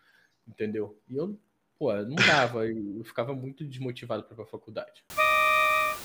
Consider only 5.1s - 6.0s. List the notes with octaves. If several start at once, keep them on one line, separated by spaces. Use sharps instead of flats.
D#5 D6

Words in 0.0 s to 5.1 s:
Entendeu? E eu pô, não dava, eu, ficava muito desmotivado para ir pra faculdade.